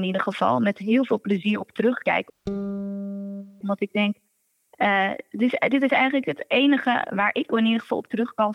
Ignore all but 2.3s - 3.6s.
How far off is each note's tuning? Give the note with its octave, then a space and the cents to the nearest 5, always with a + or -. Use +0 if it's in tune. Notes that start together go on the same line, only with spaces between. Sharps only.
G3 +25